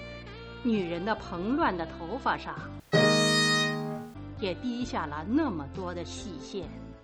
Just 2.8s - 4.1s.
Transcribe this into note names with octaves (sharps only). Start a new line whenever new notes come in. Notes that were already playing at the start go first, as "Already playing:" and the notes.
D#3 G#3 A#3 D#5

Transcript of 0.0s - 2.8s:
女人的蓬乱的头发上